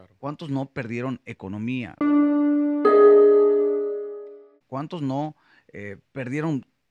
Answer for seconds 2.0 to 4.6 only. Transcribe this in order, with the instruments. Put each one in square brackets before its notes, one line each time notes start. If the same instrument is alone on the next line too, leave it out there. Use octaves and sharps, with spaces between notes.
[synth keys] D4
[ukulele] G#4 D#5 E5